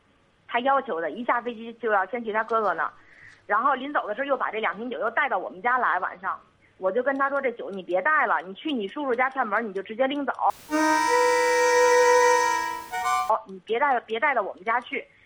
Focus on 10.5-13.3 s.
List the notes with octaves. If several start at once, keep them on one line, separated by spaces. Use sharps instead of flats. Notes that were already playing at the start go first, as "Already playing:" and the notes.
D#4 E4 A#4
B4
A#4 F#5
F#5 C6 D6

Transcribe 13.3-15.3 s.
你别带别带到我们家去，